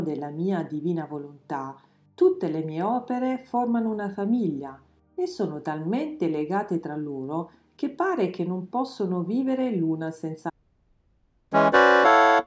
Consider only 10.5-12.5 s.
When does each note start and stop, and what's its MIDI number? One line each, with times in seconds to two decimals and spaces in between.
11.53 11.68 52
11.53 11.68 56
11.53 11.68 61
11.73 12.04 61
11.73 12.04 66
11.73 12.04 71
11.73 12.04 72
11.73 12.04 74
12.04 12.39 64
12.04 12.39 69
12.04 12.39 73
12.04 12.39 77
12.04 12.39 78